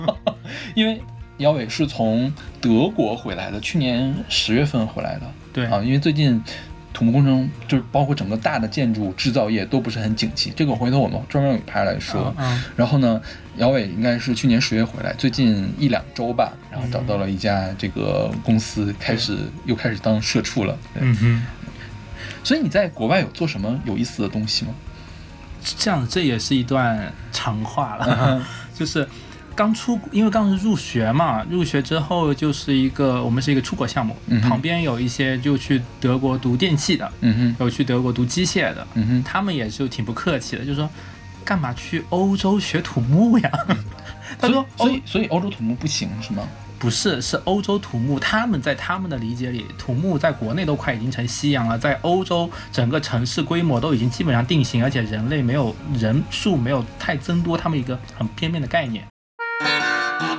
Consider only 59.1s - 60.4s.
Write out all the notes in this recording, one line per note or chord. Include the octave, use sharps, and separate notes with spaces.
A#4
D3 B3
A#2 F#5
D#2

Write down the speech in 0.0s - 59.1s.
因为姚伟是从德国回来的，去年十月份回来的。对啊，因为最近土木工程就是包括整个大的建筑制造业都不是很景气，这个回头我们专门有一排来说。嗯然后呢，姚伟应该是去年十月回来，最近一两周吧，然后找到了一家这个公司，开始又开始当社畜了。嗯哼。所以你在国外有做什么有意思的东西吗？这样，这也是一段长话嗯了， 就是刚出，因为刚是入学嘛，入学之后就是一个我们是一个出国项目，嗯旁边有一些就去德国读电器的，嗯哼，有去德国读机械的，嗯哼，他们也就挺不客气的，就说干嘛去欧洲学土木呀？他说所以所以欧洲土木不行是吗？不是，是欧洲土木，他们在他们的理解里，土木在国内都快已经成夕阳了，在欧洲整个城市规模都已经基本上定型，而且人类没有人数没有太增多，他们一个很片面的概念。